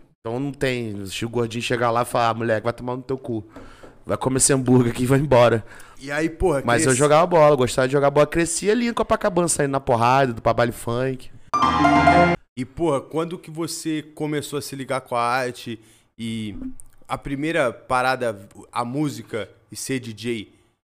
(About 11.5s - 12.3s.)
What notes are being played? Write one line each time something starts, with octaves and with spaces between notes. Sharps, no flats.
D6
E2 C6
D3
F5
E2
F5
F3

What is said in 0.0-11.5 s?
Então não tem. Se o gordinho chegar lá e falar, ah, moleque, vai tomar no teu cu. Vai comer esse hambúrguer aqui e vai embora. E aí, porra, Mas eu jogava bola, gostava de jogar bola. Cresci ali em Copacabana, saindo na porrada, do trabalho funk.